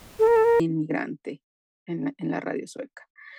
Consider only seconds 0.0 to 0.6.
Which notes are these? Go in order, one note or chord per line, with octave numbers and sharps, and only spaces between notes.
A4
A#4
A4
A#4